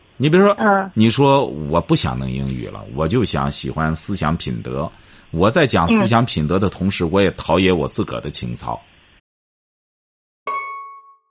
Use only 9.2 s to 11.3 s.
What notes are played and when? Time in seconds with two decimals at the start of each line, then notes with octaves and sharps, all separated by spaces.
10.47 C#6